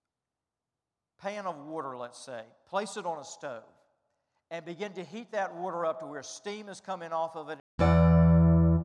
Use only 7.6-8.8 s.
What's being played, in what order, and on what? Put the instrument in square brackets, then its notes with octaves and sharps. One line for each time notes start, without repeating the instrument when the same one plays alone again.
[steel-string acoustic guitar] E2 E3 D5 F#5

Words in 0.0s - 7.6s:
pan of water, let's say, place it on a stove, and begin to heat that water up to where steam is coming off of it